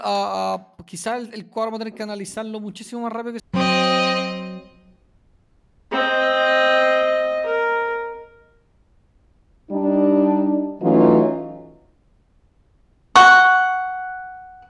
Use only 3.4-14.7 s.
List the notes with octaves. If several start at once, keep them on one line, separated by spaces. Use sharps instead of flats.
F#3 C4 D#5
C4 D#5
A#4
G3 D4 D#4
E3 F#3 A3 C#4 D#4 F4
F#5 C#6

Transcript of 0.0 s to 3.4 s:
A, a- quizá el, el cuadro vamos a tener que analizarlo muchísimo más rápido que